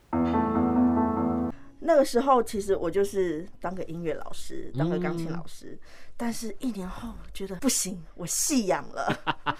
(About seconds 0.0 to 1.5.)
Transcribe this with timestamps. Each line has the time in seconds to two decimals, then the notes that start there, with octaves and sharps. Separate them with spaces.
0.13 E2
0.33 A3
0.55 E2
0.76 E2
0.96 A3
1.17 E2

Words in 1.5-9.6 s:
那个时候其实我就是当个音乐老师，当个钢琴老师。嗯、但是一年后觉得不行，我戏养了，